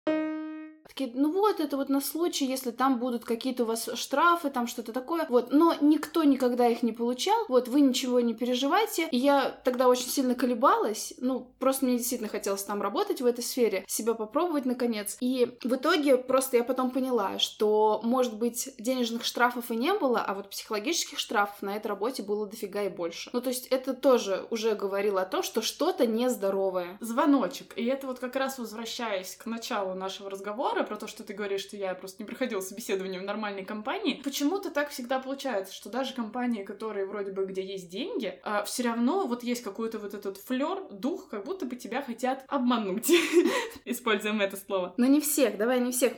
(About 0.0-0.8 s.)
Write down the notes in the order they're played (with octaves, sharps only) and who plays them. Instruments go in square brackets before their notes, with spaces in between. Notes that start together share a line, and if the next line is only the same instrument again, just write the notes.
[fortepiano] D#4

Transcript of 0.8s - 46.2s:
Такие, ну вот, это вот на случай, если там будут какие-то у вас штрафы, там что-то такое. Вот, но никто никогда их не получал. Вот, вы ничего не переживайте. И я тогда очень сильно колебалась. Ну, просто мне действительно хотелось там работать в этой сфере, себя попробовать наконец. И в итоге просто я потом поняла, что, может быть, денежных штрафов и не было, а вот психологических штрафов на этой работе было дофига и больше. Ну, то есть это тоже уже говорило о том, что что-то нездоровое. Звоночек. И это вот как раз возвращаясь к началу нашего разговора про то, что ты говоришь, что я просто не проходила собеседование в нормальной компании. Почему-то так всегда получается, что даже компании, которые вроде бы где есть деньги, все равно вот есть какой-то вот этот флер, дух, как будто бы тебя хотят обмануть. Используем это слово. Но не всех, давай не всех.